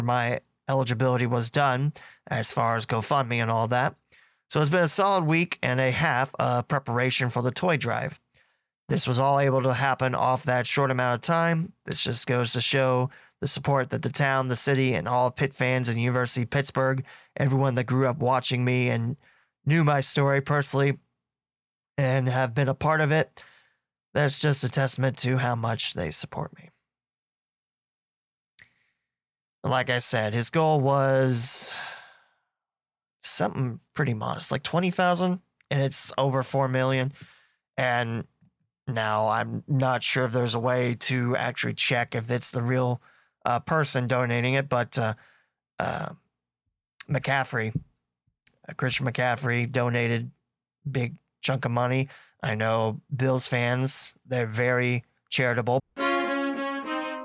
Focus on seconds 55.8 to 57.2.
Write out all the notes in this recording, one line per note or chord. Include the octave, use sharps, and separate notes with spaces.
C#4 F4
C#4
C#4
C4 D#4